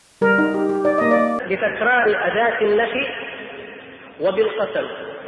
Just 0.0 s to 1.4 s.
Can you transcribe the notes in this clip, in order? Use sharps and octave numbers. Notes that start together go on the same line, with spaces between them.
G3 A#4
D#4
G4
G4
D#4 D5
A#3 D#5
D5
A#3